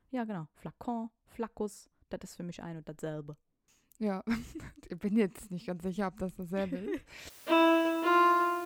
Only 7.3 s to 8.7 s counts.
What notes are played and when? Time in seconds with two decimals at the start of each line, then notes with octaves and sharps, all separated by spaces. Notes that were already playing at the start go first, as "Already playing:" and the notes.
7.47 E4
8.03 F4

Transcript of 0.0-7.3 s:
Ja, genau. Flakon, Flackus, das ist für mich ein und dasselbe. Ja, ich bin jetzt nicht ganz sicher, ob das dasselbe ist.